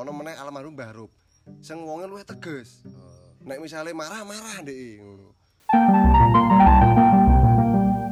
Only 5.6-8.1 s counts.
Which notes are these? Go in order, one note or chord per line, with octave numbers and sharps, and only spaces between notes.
A5
A#3 G5
G3
A5
C2
A#5
A#2
A#3 C6
G3 A#5
G5
C2 A5
A#2 G5
A#3 G5
G3
C2
A#2
A#3
G3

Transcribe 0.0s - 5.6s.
Ono meneh almarhum Mbah Rup. Sing wonge luwih tegas. Nek misalnya marah-marah ndek ngono.